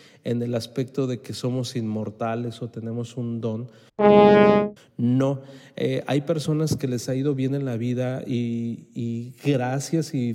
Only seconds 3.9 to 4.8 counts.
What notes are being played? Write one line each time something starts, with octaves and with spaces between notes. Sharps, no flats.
G1 C2 G#3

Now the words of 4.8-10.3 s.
No, eh, hay personas que les ha ido bien en la vida y, y gracias y